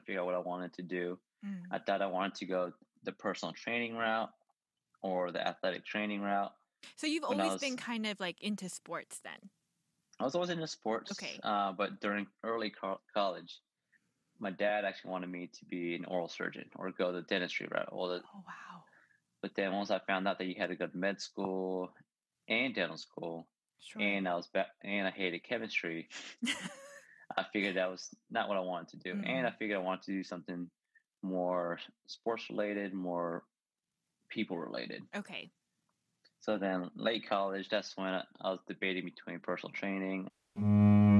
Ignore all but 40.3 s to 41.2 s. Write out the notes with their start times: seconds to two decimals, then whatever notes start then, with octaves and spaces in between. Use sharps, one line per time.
40.60 G#2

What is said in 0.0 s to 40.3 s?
to figure out what I wanted to do. Mm, I thought I wanted to go the personal training route or the athletic training route. So you've When I always been kind of like into sports then. I was always into sports. Okay. Uh, but during early co- college, my dad actually wanted me to be an oral surgeon or go the dentistry route. Or the, Oh wow. but then once I found out that you had to go to med school and dental school, Sure. and I was back, and I hated chemistry. I figured that was not what I wanted to do, and mm. I figured I wanted to do something more sports related, more people related. Okay. So then, late college, that's when I was debating between personal training,